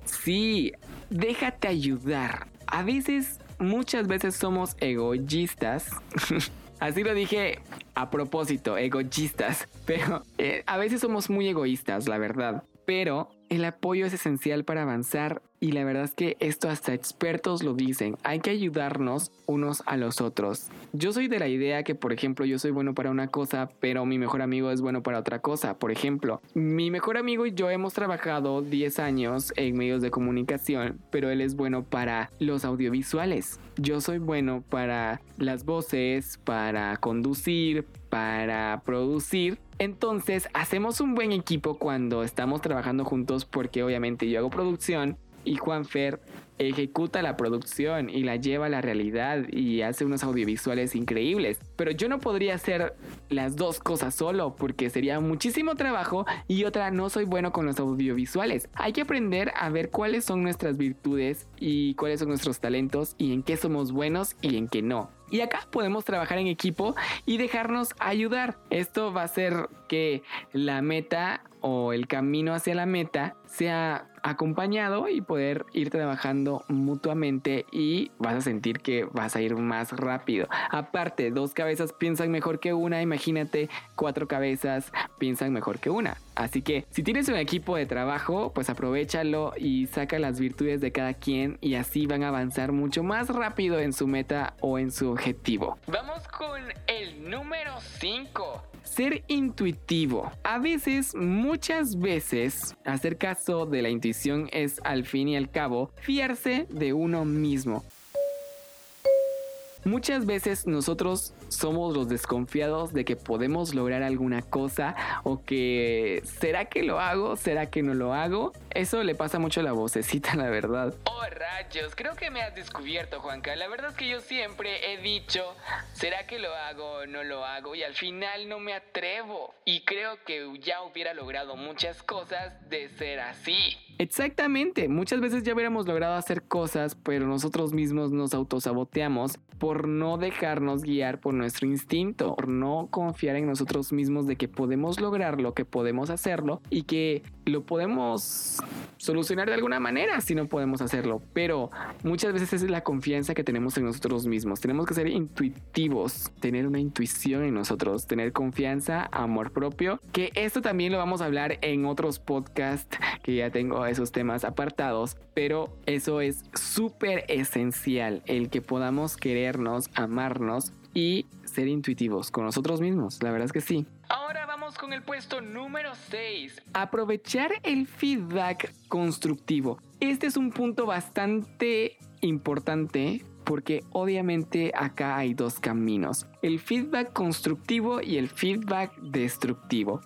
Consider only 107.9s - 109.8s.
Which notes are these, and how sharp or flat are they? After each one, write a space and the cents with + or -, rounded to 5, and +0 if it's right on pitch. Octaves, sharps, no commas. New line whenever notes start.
C#5 +40
C#5 -35